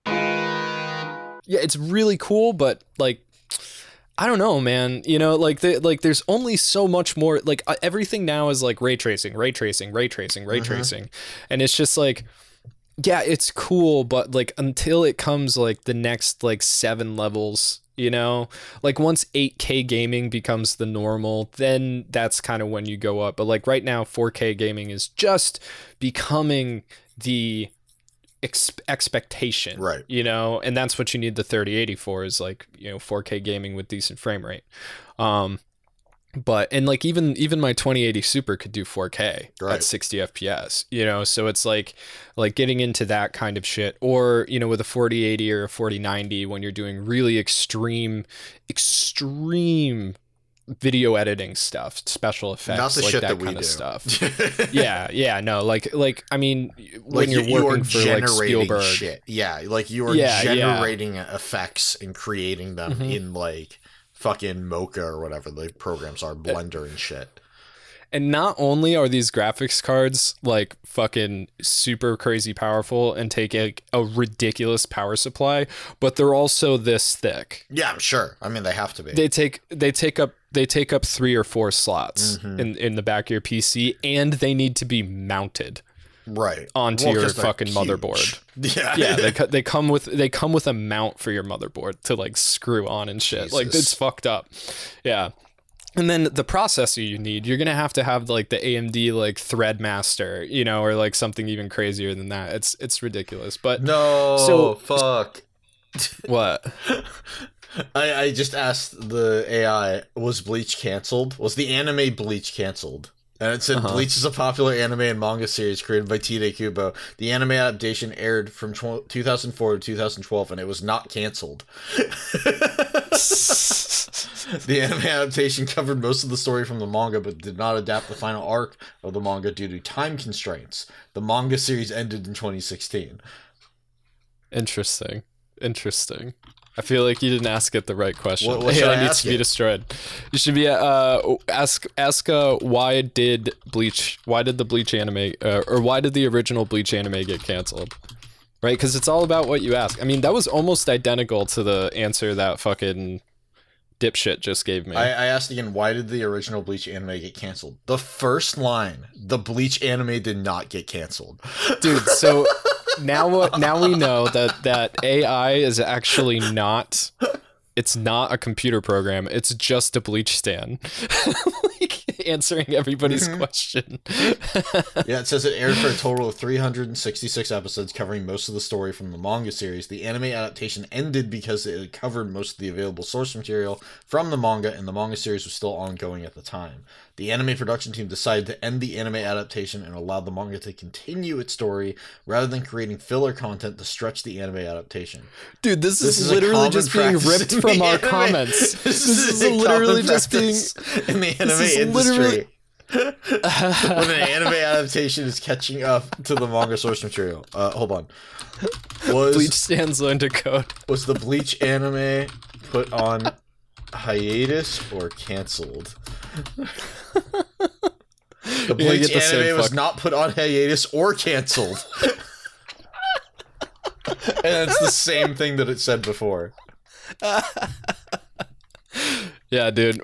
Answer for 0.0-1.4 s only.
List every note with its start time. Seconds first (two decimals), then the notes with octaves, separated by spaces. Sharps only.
0.06 D#3 G#3 D#4 F4 B4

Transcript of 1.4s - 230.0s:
Yeah, it's really cool, but like I don't know, man. You know, like the, like there's only so much more. Like uh, everything now is like ray tracing, ray tracing, ray tracing, ray Mhm. tracing, and it's just like, yeah, it's cool, but like until it comes like the next like seven levels, you know, like once 8K gaming becomes the normal, then that's kind of when you go up. But like right now, 4K gaming is just becoming the ex- expectation, Right. You know, and that's what you need the 3080 for is like you know 4K gaming with decent frame rate. Um, but and like even even my 2080 Super could do 4K Right. at 60 FPS. You know, so it's like like getting into that kind of shit, or you know, with a 4080 or a 4090 when you're doing really extreme, extreme video editing stuff, special effects, Not the like shit that, that, we kind do. of stuff. yeah, yeah, no, like like I mean, when like you're you, working for like generating Spielberg, shit. Yeah, like you are Yeah, yeah. generating effects and creating them Mhm. in like fucking Mocha or whatever the programs are, Blender and shit. And not only are these graphics cards like fucking super crazy powerful and take a, a ridiculous power supply, but they're also this thick. Yeah, I'm sure. I mean, they have to be. They take they take up they take up three or four slots Mhm. in in the back of your PC, and they need to be mounted right onto Well, your fucking motherboard. Yeah, Yeah, they they come with they come with a mount for your motherboard to like screw on and shit. Like it's fucked up. Yeah. And then the processor you need, you're gonna have to have like the AMD like Threadmaster, you know, or like something even crazier than that. It's it's ridiculous. But no, So- fuck. what? I, I just asked the AI, was Bleach canceled? Was the anime Bleach canceled? And it said Uh-huh. Bleach is a popular anime and manga series created by Tite Kubo. The anime adaptation aired from tw- 2004 to 2012 and it was not canceled. the anime adaptation covered most of the story from the manga but did not adapt the final arc of the manga due to time constraints. The manga series ended in 2016. Interesting. Interesting. I feel like you didn't ask it the right question. What- what should I needs to be destroyed. You should be uh ask ask uh why did Bleach why did the Bleach anime uh, or why did the original Bleach anime get canceled? Right? Because it's all about what you ask. I mean, that was almost identical to the answer that fucking dipshit just gave me. I, I asked again, why did the original Bleach anime get canceled? The first line, the Bleach anime did not get canceled. dude so now now we know that that ai is actually not it's not a computer program it's just a bleach stand like answering everybody's Mhm. question yeah, it says it aired for a total of 366 episodes covering most of the story from the manga series. The anime adaptation ended because it covered most of the available source material from the manga, and the manga series was still ongoing at the time. The anime production team decided to end the anime adaptation and allow the manga to continue its story rather than creating filler content to stretch the anime adaptation. dude this, This is, is literally just being ripped from our anime. comments This this is a literally just being in the anime is industry. literally- when an anime adaptation is catching up to the manga source material. Uh, hold on. Was bleach stands code was the Bleach anime put on hiatus or canceled? The Bleach the anime was fuck- not put on hiatus or canceled. and it's the same thing that it said before. Yeah, dude.